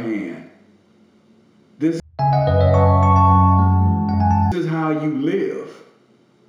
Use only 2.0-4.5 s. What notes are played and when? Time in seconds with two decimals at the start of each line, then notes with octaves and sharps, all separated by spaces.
2.19 C#3 E5 G#5
2.33 D#5 F#5
2.47 F#2 B4 D#5
2.61 C#5 E5
2.74 F#2 A5 C#6
3.02 F#2 A5 C#6
3.16 F#5 A5
3.30 F#2
3.59 G#3
3.86 E3
4.09 F#2 F#5
4.20 G#5
4.31 A5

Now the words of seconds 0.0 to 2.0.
hand, this